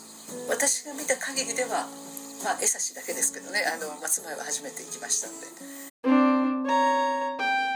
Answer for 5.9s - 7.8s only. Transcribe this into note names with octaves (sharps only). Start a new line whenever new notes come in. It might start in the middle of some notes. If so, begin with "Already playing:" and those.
C4 D4
C#5 A#5
G5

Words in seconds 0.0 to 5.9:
私が見た限りではまあ江差だけですけどね。あの松前は初めて行きましたんで。